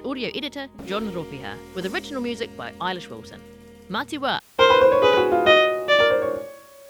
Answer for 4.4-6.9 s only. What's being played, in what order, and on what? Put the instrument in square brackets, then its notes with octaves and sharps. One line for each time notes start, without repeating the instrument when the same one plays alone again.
[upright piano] A#4 [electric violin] C5
[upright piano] B4
C5
C#5
[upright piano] G#4 [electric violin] B4
[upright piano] F#4
F4
[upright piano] F#4 [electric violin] D#5
[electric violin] D5
[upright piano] A#4
C5
C#5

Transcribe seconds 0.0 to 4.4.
audio editor John Ropiha, with original music by Eilish Wilson. Matiwa